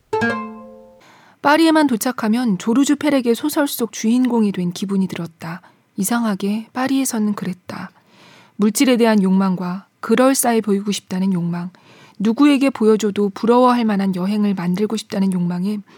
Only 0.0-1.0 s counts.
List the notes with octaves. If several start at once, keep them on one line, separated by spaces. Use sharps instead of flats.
A4
A#3
C5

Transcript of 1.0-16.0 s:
파리에만 도착하면 조르주 페렉의 소설 속 주인공이 된 기분이 들었다. 이상하게 파리에서는 그랬다. 물질에 대한 욕망과 그럴싸해 보이고 싶다는 욕망, 누구에게 보여줘도 부러워할 만한 여행을 만들고 싶다는 욕망에